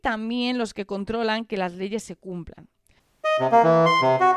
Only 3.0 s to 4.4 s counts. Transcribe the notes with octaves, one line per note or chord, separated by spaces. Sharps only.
D#5
C3
A#3
E3
C6
C3
F#4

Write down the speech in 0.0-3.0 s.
también los que controlan que las leyes se cumplan.